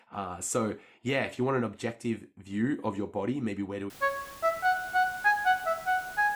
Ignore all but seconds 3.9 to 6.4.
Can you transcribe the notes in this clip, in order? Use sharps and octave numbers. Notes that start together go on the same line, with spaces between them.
C#5
E5
F#5
F#5
G#5
F#5
E5
F#5
G#5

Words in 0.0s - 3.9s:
Uh, so yeah, if you want an objective view of your body, maybe where to